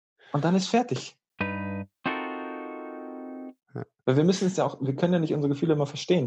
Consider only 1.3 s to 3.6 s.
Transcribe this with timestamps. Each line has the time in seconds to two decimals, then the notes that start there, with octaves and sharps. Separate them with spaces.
1.40 G2 D#4 B4
2.06 C4 D#4 F4 F#4 A4 A#4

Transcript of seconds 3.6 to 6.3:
Ja. Weil wir müssen es ja auch, wir können ja nicht unsere Gefühle immer verstehen.